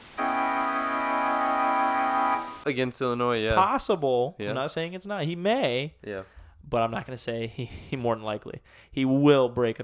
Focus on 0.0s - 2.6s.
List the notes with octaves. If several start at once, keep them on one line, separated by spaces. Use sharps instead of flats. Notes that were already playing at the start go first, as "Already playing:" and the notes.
B3 C#4 E4 G#4 D#5 G5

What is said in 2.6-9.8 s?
against Illinois. Yeah, Possible. Yeah. I'm not saying it's not. He may, yeah. But I'm not going to say he, he more than likely he will break a